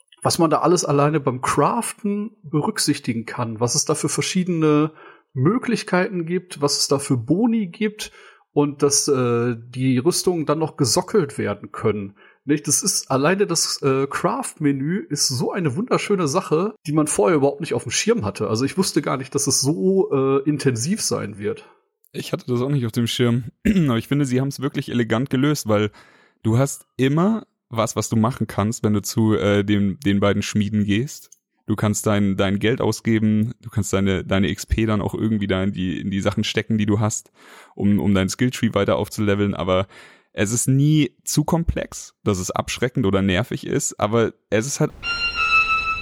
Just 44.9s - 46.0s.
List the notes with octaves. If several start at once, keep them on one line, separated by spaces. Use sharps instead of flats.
F6
E6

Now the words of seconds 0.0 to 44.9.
was man da alles alleine beim Craften berücksichtigen kann, was es da für verschiedene Möglichkeiten gibt, was es da für Boni gibt und dass äh, die Rüstungen dann noch gesockelt werden können. Nicht? Das ist alleine das äh, Craft-Menü ist so eine wunderschöne Sache, die man vorher überhaupt nicht auf dem Schirm hatte. Also ich wusste gar nicht, dass es so äh, intensiv sein wird. Ich hatte das auch nicht auf dem Schirm, aber ich finde, sie haben es wirklich elegant gelöst, weil du hast immer was, was du machen kannst, wenn du zu äh, dem, den beiden Schmieden gehst. Du kannst dein, dein Geld ausgeben, du kannst deine, deine XP dann auch irgendwie da in die, in die Sachen stecken, die du hast, um, um dein Skilltree weiter aufzuleveln, aber es ist nie zu komplex, dass es abschreckend oder nervig ist, aber es ist halt